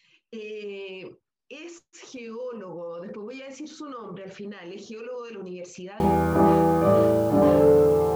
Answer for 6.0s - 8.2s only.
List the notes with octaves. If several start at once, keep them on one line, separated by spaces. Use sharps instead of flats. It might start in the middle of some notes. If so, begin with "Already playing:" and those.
Already playing: E2 E3 G3
E2 E3 G3
A2 G3 D5
E2 D3 G3 D5
C5
A4